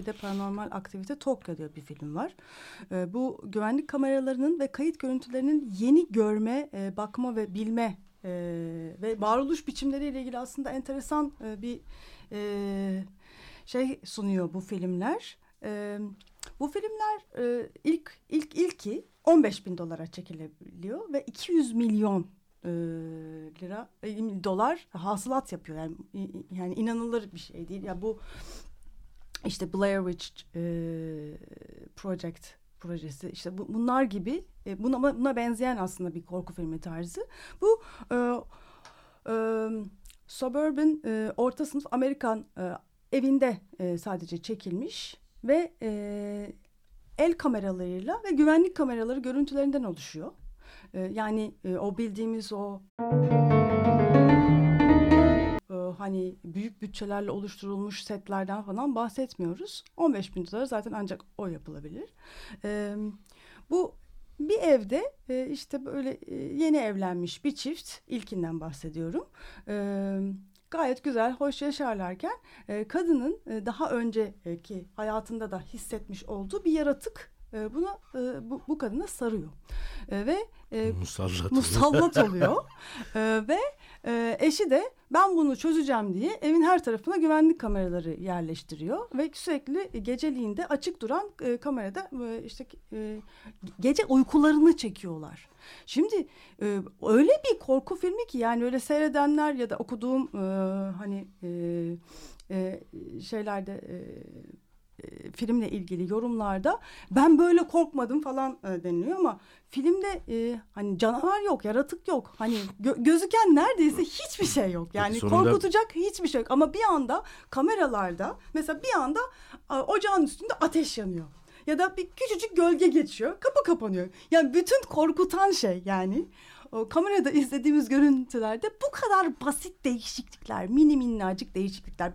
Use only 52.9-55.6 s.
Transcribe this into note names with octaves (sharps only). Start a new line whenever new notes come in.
A#3
D3 B3
D3 A#3
G2 A3
G2 A3
D3 A#3
G#3
D3 C#4
E1 D4
D#3
E1
D4
D#2 D#4
D#2 D#4
E4
E1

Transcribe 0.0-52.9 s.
bir de Paranormal Aktivite Tokyo diye bir film var. E, bu güvenlik kameralarının ve kayıt görüntülerinin yeni görme, e, bakma ve bilme e, ve varoluş biçimleriyle ilgili aslında enteresan e, bir e, şey sunuyor bu filmler. E, bu filmler e, ilk ilk ilki 15 bin dolara çekilebiliyor ve 200 milyon e, lira e, dolar hasılat yapıyor yani yani inanılır bir şey değil ya bu işte Blair Witch e, Project projesi işte bu, bunlar gibi e, buna, buna benzeyen aslında bir korku filmi tarzı. Bu e, e, suburban e, orta sınıf Amerikan e, evinde e, sadece çekilmiş ve e, el kameralarıyla ve güvenlik kameraları görüntülerinden oluşuyor. E, yani e, o bildiğimiz o